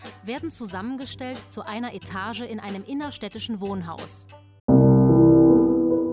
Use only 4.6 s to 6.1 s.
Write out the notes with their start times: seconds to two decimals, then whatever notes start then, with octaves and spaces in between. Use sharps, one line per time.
4.68 C2
5.09 E3
5.50 B3
5.90 B4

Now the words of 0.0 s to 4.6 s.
werden zusammengestellt zu einer Etage in einem innerstädtischen Wohnhaus.